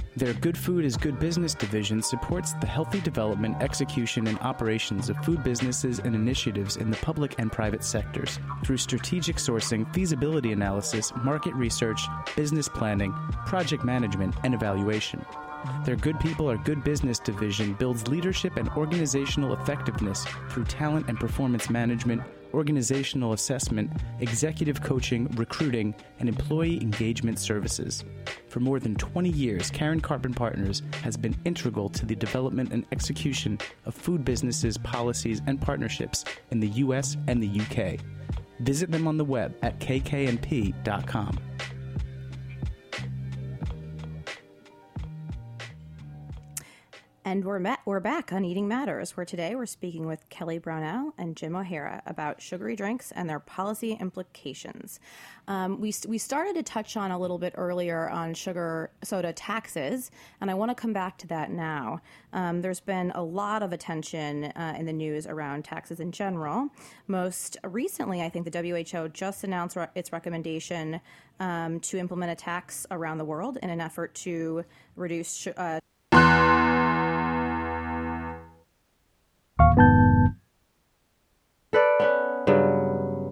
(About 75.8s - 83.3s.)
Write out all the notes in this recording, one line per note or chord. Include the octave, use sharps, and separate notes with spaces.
E2 C6 F#6
D1 D#2 F5 C#6
F1 G#2 D#3 B3 A5 G6
A4 B4 D5
B3 C#4 B4
G2 C#3 F#3 B3